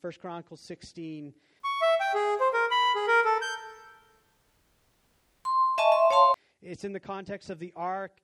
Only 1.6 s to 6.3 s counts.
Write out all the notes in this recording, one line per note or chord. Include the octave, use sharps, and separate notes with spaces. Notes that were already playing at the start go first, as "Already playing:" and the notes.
C#6
E5
G5
G#4
C5
A#4
B5
G#4
A#4
A4
G6
C6
D#5 E5 G#5 A5 C#6
E5 C6
C#5 F5 A5 C6